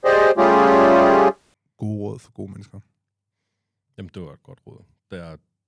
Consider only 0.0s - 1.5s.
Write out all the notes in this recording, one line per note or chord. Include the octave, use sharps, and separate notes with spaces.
G4 G#4 C5 D5 D#5
G3 A3 C#4 F4 G4 G#4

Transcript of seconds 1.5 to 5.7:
gode råd for gode mennesker. Jamen, det var et godt råd. Der er,